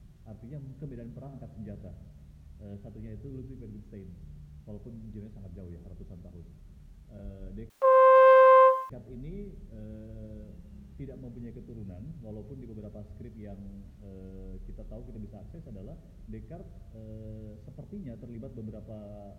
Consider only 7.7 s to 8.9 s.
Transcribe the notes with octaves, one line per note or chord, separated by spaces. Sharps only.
C5